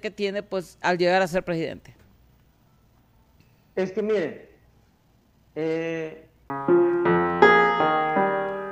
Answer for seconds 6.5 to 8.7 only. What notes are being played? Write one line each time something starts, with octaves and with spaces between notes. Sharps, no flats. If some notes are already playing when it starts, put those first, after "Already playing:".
Already playing: C#3
F3
F2
A#3 G#4
D#3
G3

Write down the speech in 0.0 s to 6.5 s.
que tiene, pues al llegar a ser presidente? Es que miren, eh,